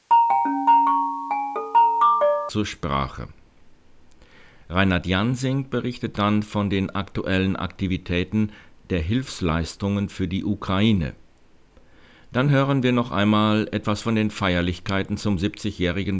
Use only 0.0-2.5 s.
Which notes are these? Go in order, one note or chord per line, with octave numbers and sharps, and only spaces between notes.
A#5
G5
C#4
A#5
C#6
G#5
A4
A#5
D6
D5